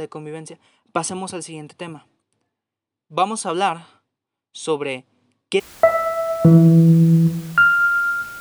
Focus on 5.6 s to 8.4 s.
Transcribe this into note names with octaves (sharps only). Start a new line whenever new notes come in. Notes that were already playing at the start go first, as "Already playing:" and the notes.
E5
E3
F6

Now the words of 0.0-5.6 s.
de convivencia, pasemos al siguiente tema. Vamos a hablar sobre qué